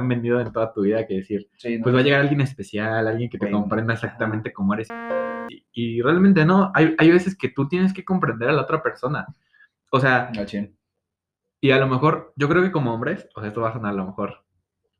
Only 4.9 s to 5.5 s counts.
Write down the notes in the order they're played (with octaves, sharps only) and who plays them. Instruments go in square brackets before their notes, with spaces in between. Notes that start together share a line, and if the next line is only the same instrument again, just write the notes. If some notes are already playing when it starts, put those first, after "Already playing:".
Already playing: [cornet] A#3
[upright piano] C5